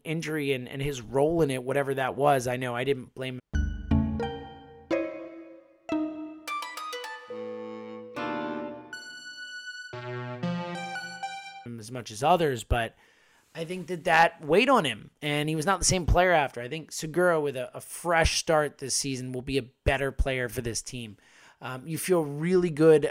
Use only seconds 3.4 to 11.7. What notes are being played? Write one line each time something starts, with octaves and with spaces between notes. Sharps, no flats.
G1 D2 F#6
E2 C#3 A3 C#4
A#4 G5
E4 C5 C#5 D#5
D#4 E5
D6
B5
D#6
B4
A5
A2 B4
D#2 B2 D4 F4 A4
F#6
B2
F3
G5
F#6
G5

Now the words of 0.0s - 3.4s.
injury and, and his role in it, whatever that was, I know I didn't blame